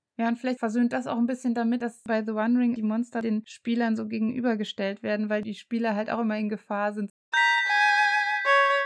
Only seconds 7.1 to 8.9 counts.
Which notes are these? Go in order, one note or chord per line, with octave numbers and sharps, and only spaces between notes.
A#5 G6 B6
G#5
C#5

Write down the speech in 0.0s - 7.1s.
Ja, und vielleicht versöhnt das auch ein bisschen damit, dass bei The One Ring die Monster den Spielern so gegenübergestellt werden, weil die Spieler halt auch immer in Gefahr sind,